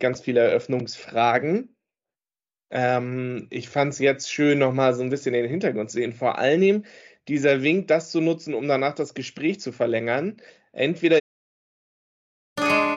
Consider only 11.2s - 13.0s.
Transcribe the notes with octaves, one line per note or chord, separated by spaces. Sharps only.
G#3 D4 F#4 G#4